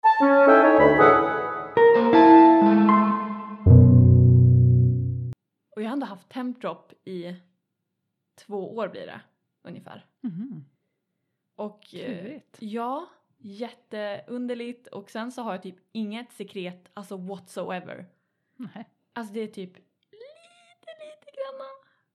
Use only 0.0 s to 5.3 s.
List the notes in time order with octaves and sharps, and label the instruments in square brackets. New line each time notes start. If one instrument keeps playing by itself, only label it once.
[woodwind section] A5
C#4
D#4 E4 A4 E5 G5 G#5
D#4 C#5
D2 B5
A2 E3 G#4 A4 F#5 D#6
[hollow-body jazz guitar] A#4
[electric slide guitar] A#3 C5
[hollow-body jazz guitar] E4 [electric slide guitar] F5 A5
[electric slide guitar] G#3 A3
[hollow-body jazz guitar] C6
[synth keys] F#2 B2